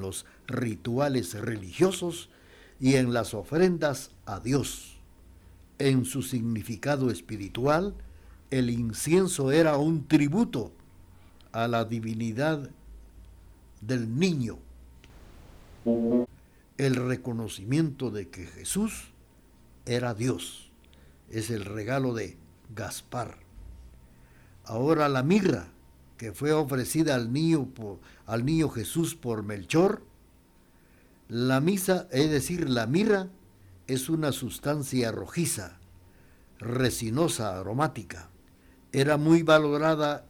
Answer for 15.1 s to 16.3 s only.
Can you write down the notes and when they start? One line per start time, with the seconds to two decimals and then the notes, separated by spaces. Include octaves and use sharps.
15.86 A#2
16.10 B2